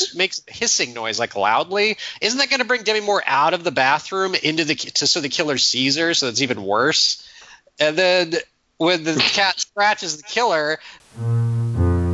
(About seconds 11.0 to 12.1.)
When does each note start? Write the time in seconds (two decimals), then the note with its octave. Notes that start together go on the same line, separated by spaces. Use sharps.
11.16 A#2
11.76 F2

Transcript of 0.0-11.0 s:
makes a hissing noise like loudly, isn't that going to bring Demi Moore out of the bathroom into the to, so the killer sees her, so it's even worse? And then when the cat scratches the killer,